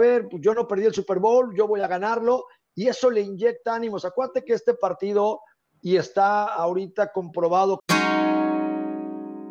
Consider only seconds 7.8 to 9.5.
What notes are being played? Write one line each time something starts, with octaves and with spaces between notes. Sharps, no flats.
F#3 G#3 C#4 D#4 C#5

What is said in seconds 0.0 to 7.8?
ver, pues yo no perdí el Super Bowl, yo voy a ganarlo, y eso le inyecta ánimos. Acuérdate que este partido, y está ahorita comprobado